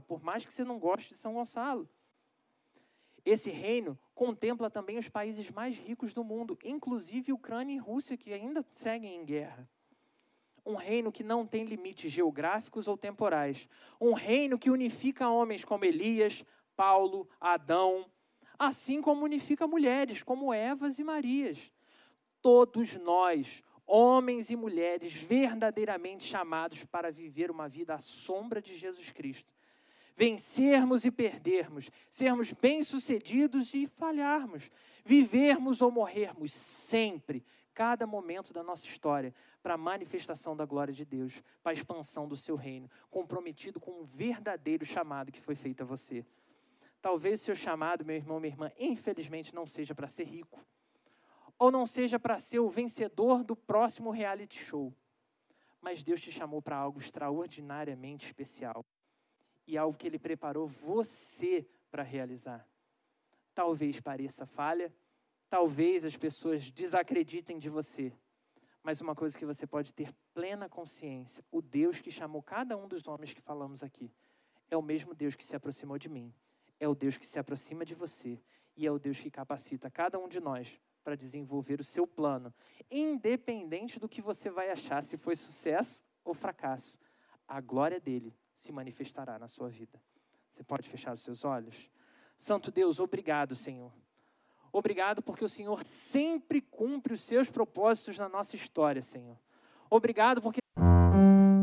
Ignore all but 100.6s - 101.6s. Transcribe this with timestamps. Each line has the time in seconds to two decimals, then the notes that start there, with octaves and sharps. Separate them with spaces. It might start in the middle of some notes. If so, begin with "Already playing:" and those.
100.78 F2
101.15 G3